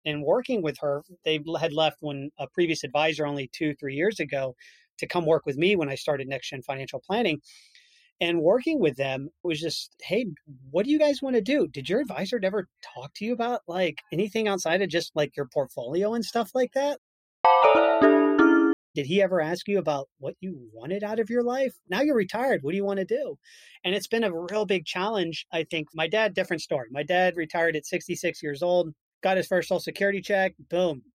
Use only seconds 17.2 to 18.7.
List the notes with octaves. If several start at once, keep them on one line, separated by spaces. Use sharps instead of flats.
C5 F5 F#5 A5 B5 D6
A4 C#5 D5 E5 G#5 A#5
E4 D5 E5 A5
D4 G4 A4 E5
C#4 E4 G#4 F6